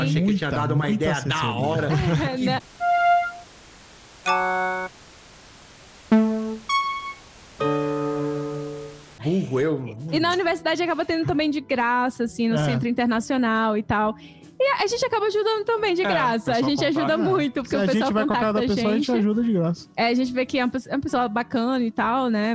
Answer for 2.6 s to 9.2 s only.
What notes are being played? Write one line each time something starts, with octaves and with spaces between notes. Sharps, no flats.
F5
F#3 F#5 A5 D6 D#7
A3
C#6
D3 A4 C#5 D#6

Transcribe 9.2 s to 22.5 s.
burro eu. E na universidade acaba tendo também de graça, assim, no É. centro internacional e tal. E a gente acaba ajudando também de É, graça. A pessoal gente ajuda muito, porque Se o a pessoal gente vai com a cara da a pessoa, a gente gente. ajuda de graça. É, a gente vê que é uma pessoa, é uma pessoa bacana e tal, né?